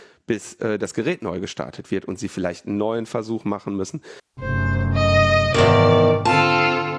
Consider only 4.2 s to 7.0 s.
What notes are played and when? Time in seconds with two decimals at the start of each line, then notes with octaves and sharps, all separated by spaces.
4.40 F1 F#2 C5
4.93 D#5
5.54 G#1 E2 C3 D#3 D5
6.25 D3 C4 F4 A4 A5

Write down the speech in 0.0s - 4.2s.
bis äh, das Gerät neu gestartet wird und sie vielleicht einen neuen Versuch machen müssen.